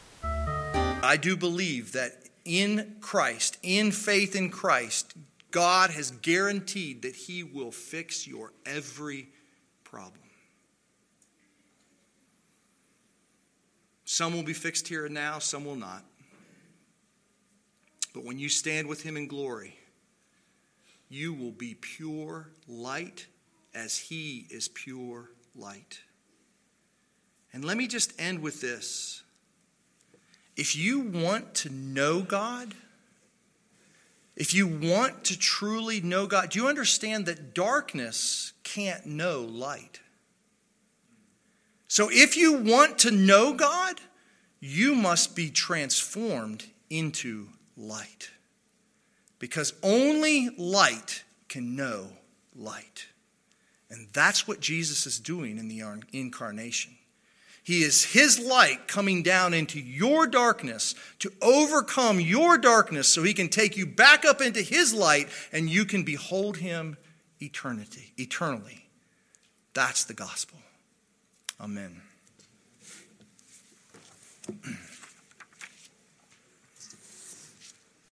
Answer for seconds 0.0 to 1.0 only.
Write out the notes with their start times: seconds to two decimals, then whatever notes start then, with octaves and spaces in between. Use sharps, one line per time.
0.23 D2 E5
0.47 D3 D#5
0.74 D#2 C4 D4 G4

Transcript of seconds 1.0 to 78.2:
I do believe that in Christ, in faith in Christ, God has guaranteed that He will fix your every problem. Some will be fixed here and now, some will not. But when you stand with him in glory, you will be pure light as he is pure light. And let me just end with this. If you want to know God, if you want to truly know God, do you understand that darkness can't know light? So if you want to know God, you must be transformed into light. because only light can know light. And that's what Jesus is doing in the incarnation. He is his light coming down into your darkness to overcome your darkness so he can take you back up into his light and you can behold him eternity eternally. That's the gospel. Amen.